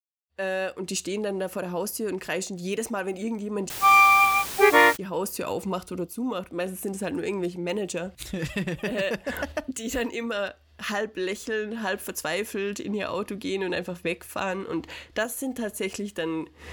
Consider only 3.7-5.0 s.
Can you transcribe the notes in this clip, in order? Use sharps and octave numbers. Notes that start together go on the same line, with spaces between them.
G5 D6
G4 G#4 G5
D4 F4 A#4 C#6